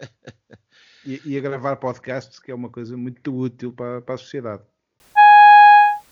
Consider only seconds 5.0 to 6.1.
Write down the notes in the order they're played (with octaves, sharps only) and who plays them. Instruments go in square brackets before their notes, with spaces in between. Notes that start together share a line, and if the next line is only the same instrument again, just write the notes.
[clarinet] G#5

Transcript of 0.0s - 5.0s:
e, e, a gravar podcasts, que é uma coisa muito útil para, para a sociedade.